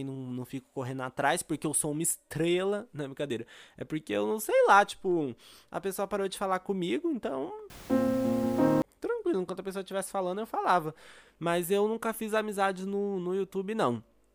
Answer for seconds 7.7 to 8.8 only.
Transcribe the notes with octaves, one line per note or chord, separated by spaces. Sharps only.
A#2 C4
A#2
A#2
A#2
D#3 C4 D#4